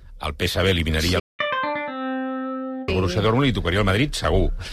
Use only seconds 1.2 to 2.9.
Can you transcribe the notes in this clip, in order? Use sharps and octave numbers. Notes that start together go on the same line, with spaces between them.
D5
C5
D4
D4
C4